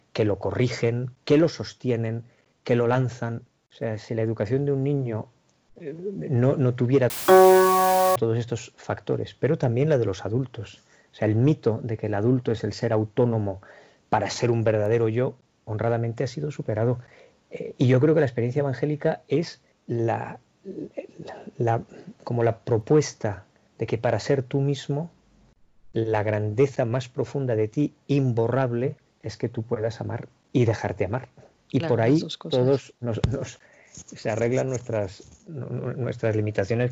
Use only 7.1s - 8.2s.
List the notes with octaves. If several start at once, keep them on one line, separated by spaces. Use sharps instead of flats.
F#3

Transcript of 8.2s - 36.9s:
todos estos factores, pero también la de los adultos. O sea, el mito de que el adulto es el ser autónomo para ser un verdadero yo, honradamente ha sido superado. Eh, y yo creo que la experiencia evangélica es la, como la propuesta de que para ser tú mismo, la grandeza más profunda de ti, imborrable, es que tú puedas amar y dejarte amar. Y por ahí todos nos, se arreglan nuestras, nuestras limitaciones,